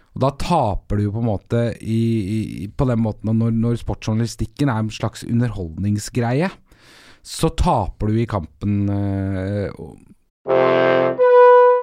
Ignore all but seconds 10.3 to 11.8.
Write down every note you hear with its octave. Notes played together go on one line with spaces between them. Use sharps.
C2 F2 C3
B4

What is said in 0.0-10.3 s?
Og da taper du jo på en måte i, i, på den måten når, når sportsjournalistikken er en slags underholdningsgreie, så taper du i kampen. eh,